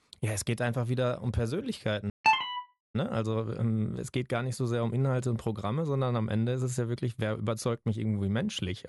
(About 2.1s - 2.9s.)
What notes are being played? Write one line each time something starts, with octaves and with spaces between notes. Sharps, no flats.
A5
C6
B5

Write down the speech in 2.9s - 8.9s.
Ne? Also ähm, es geht gar nicht so sehr um Inhalte und Programme, sondern am Ende ist es ja wirklich, wer überzeugt mich irgendwie menschlich.